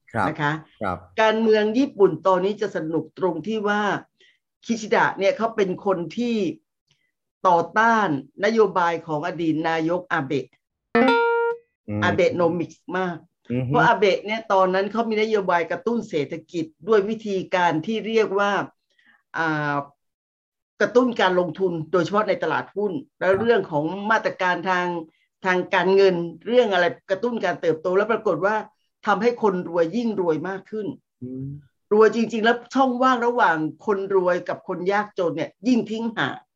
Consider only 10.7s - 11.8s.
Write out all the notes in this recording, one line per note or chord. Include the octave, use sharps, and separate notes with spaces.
A#3
C4
A#4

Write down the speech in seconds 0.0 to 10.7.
ครับนะคะครับการเมืองญี่ปุ่นตอนนี้จะสนุกตรงที่ว่าคิชิดะเนี่ยเขาเป็นคนที่ต่อต้านนโยบายของอดีตนายกอาเบะ